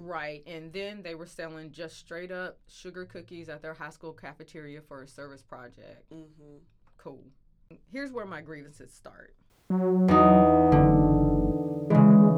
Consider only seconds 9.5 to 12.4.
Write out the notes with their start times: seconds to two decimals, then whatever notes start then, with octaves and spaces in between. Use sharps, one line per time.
9.70 F#3
10.08 E2 D#4
10.72 F#1 D3
11.90 C#3 E3 G#3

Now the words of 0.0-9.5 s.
Right. And then they were selling just straight up sugar cookies at their high school cafeteria for a service project. Mm-hmm. Cool. Here's where my grievances start.